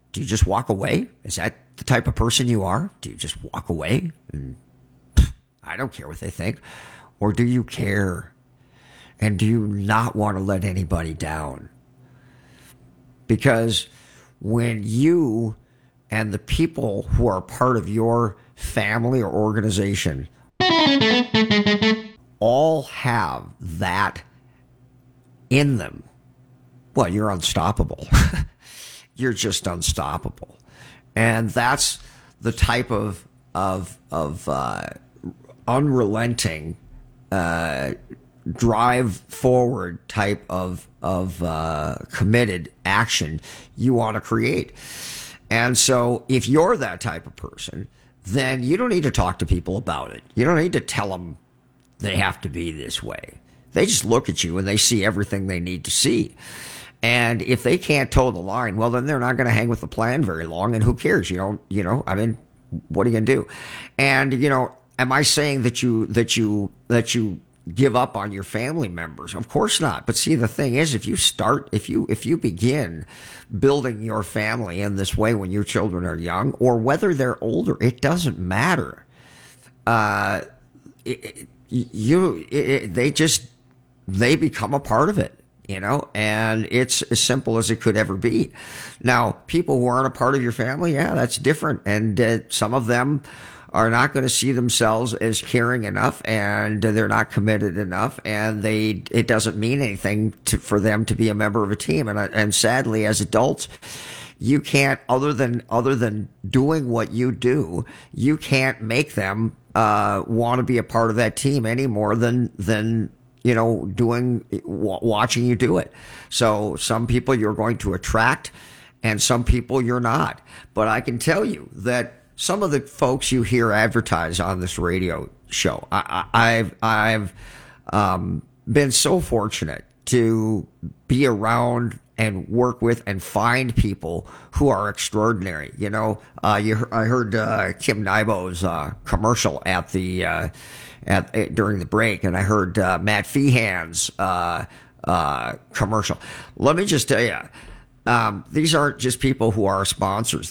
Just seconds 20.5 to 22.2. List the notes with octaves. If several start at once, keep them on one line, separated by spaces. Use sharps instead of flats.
F#4
E4
D#4
C#4
A3
B3
A3
G#3
G#3
A3